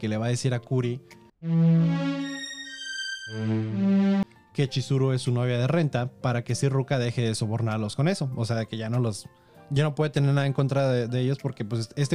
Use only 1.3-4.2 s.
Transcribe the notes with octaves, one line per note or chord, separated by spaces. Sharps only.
E3
C#4
A#6
G6
A2
G3